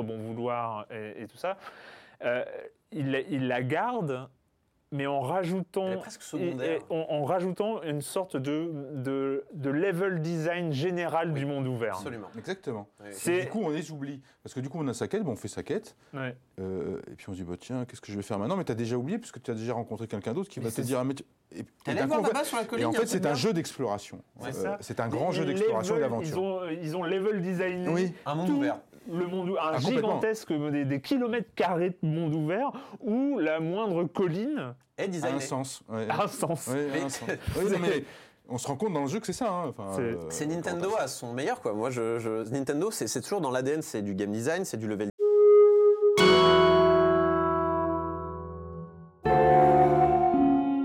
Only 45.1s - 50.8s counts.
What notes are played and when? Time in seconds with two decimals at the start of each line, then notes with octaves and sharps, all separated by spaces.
45.19 G#4
46.18 E2 F#3 E4 C#6 F#6
49.25 D2 F4 A4 C5 F#5
50.34 C#4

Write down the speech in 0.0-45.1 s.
bon vouloir et, tout ça, il la garde. Mais en rajoutant, en, en rajoutant une sorte de, de, de level design général du monde ouvert. Absolument. Exactement. Oui. Du coup, on les oublie. Parce que du coup, on a sa quête, bon, on fait sa quête, Ouais. euh, et puis on se dit, bah, tiens, qu'est-ce que je vais faire maintenant? Mais tu as déjà oublié, parce que tu as déjà rencontré quelqu'un d'autre qui Mais va te dire, ah, mais tu- et, et voir coup, en fait- sur la colline, et en fait, c'est un jeu d'exploration. C'est Euh, ça. C'est un grand jeu d'exploration et d'aventure. Ils ont, ils ont level designé Oui. Un monde tout ouvert. Le monde, ou- un Ah, gigantesque, des, des kilomètres carrés de monde ouvert où la moindre colline Et a un sens. ouais. a un sens. Ouais, Mais- un sens. Oui, non, mais on se rend compte dans le jeu que c'est ça. hein. Enfin, C'est- euh, C'est Nintendo à son meilleur quoi. Moi je, je- Nintendo c'est toujours dans l'ADN, c'est du game design, c'est du level